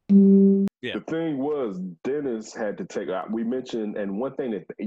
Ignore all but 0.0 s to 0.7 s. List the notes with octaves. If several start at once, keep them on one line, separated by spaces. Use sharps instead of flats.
G3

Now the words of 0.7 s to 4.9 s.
Yeah. The thing was, Dennis had to take out. We mentioned, and one thing that